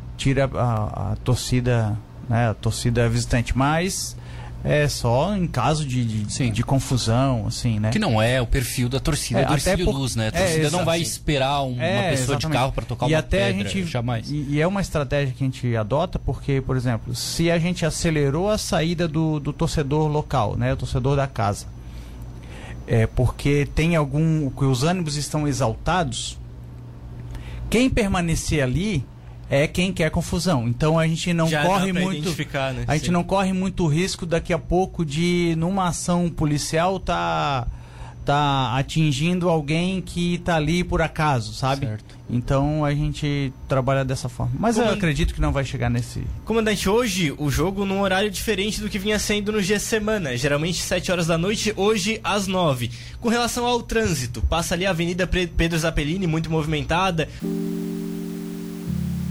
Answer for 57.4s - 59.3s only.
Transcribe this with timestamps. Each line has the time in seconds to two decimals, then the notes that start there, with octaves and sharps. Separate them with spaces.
57.42 F3 A3 D4 G4
58.86 E2 C#3 F3 G#3